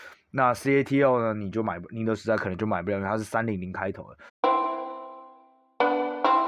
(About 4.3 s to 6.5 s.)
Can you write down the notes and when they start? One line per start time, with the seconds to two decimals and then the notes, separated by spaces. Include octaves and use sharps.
4.44 C4 E4
5.80 B3 D4
6.24 C4 E4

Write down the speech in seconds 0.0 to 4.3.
那 CATL 呢，你就买不，宁德时代可能就买不了，因为它是三零零开头的。